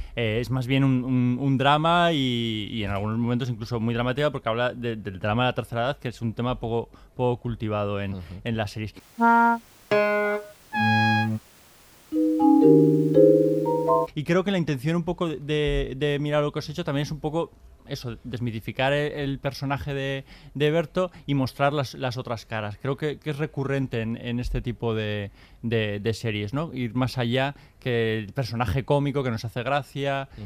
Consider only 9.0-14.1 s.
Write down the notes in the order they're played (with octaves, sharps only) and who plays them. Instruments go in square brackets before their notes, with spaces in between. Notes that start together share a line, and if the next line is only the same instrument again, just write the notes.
[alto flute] A#3
[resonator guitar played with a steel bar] G#3
[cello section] A2 [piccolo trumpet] G#5
[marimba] D#4 B4
C#4 D#4 G#5
D#3 D4 F#4 G4 A#4
D#4 E4 G#4 B4 C5
B4 A#5
B4 E5 A#5 C6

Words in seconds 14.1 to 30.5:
Y creo que la intención un poco de, de mirar lo que os he hecho también es un poco eso, desmitificar el, el personaje de, de Berto y mostrar las, las otras caras. Creo que, que es recurrente en, en este tipo de, de- de series, ¿no? Ir más allá que el personaje cómico que nos hace gracia